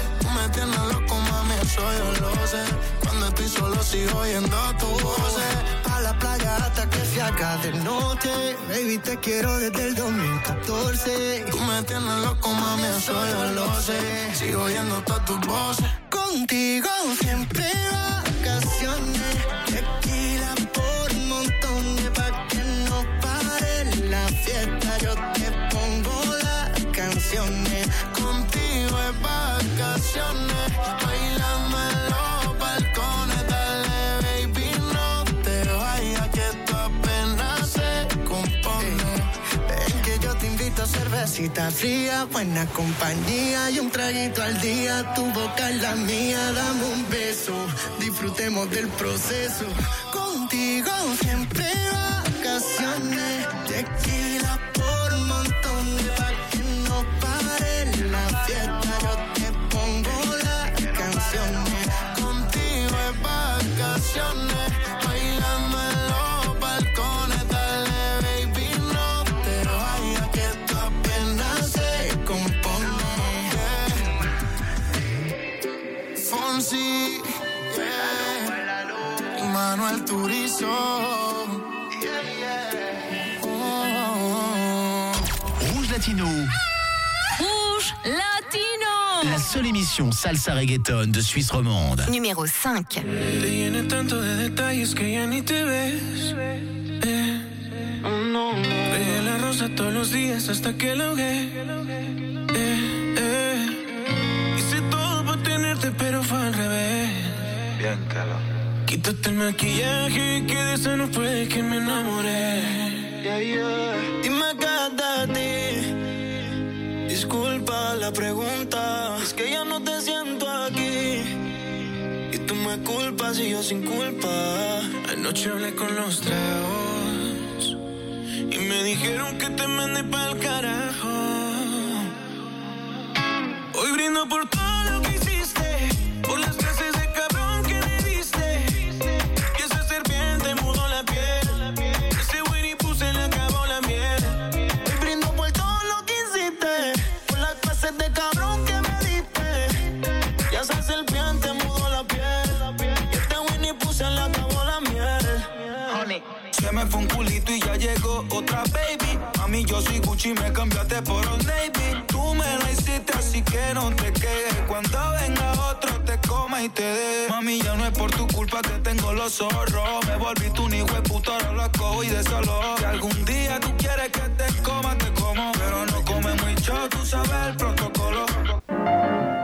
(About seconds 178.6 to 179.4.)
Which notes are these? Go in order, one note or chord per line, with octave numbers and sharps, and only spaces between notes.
F3 G#3 D4
G2 F5
F3 G#3 D4
C3